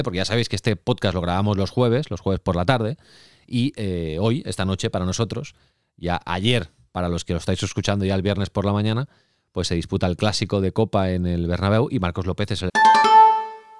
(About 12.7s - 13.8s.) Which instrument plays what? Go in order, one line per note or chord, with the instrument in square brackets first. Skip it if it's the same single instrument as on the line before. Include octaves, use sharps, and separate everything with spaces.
[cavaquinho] A5
C5
D5
A4